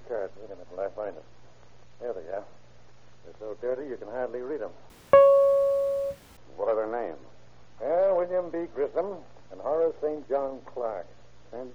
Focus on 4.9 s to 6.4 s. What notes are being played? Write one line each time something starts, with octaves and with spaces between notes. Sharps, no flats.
C#5